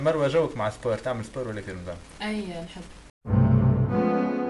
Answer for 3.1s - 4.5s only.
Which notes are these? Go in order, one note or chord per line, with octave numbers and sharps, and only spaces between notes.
B1 G2 C3 A3
F3 G#3 A3 B3 C#4